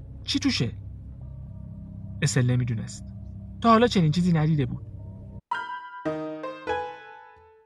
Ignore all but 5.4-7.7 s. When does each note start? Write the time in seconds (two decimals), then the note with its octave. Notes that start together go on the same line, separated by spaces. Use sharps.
5.51 B5 F6 G6
6.05 D#3 D#5
6.43 C5
6.67 A4 B4 G#5